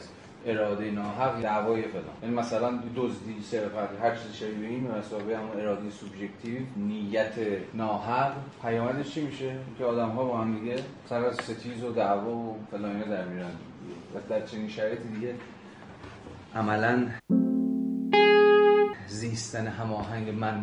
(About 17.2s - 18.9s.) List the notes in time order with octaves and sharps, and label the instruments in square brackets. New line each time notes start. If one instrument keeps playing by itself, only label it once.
[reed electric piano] F#3 A3 C4
[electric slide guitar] G#4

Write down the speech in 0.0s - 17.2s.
است. اراده ناحق دعوای فلان یعنی مثلا دزدی سرقت هر چیز شبیه این مسابقه همون اراده سوبژکتیو نیت ناحق. پیامدش چی میشه؟ که آدم ها با هم دیگه سر از ستیز و دعوا و فلان اینا در میرن و در چنین شرایطی دیگه عملا